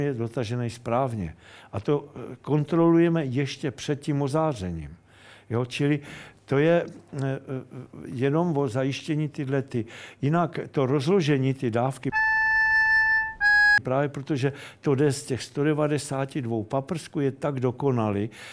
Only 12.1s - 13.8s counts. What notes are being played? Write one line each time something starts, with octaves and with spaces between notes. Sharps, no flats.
A5
G#5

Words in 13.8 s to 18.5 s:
právě protože to jde z těch 192 paprsků, je tak dokonalý,